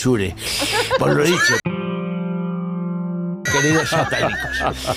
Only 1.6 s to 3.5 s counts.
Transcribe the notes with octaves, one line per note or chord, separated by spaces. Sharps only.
F3 G3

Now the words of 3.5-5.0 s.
queridos satánicos,